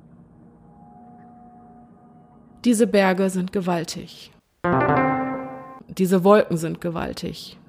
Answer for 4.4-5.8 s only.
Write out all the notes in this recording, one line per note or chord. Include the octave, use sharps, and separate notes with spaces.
F3
C3
D4
D3
C4